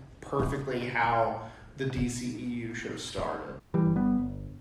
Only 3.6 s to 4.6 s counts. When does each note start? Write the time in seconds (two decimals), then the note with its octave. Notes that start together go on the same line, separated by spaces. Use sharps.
3.74 E3 G3
3.85 G1
3.96 G3 B3
4.18 G1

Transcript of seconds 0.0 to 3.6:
perfectly how the DCEU should have started.